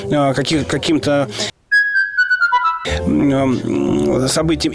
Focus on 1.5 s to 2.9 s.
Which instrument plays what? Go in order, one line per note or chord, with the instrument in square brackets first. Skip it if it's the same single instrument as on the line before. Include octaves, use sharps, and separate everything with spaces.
[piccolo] G#6
G6
F#6
F#6
F6
B5
E6